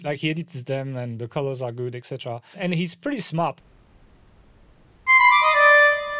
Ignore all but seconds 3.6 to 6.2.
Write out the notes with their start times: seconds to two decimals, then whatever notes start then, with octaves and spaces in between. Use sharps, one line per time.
5.08 C6
5.20 B5
5.31 D6
5.42 D#5
5.54 D5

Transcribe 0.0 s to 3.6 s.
Like he edits them, and the colors are good, etc. And he's pretty smart.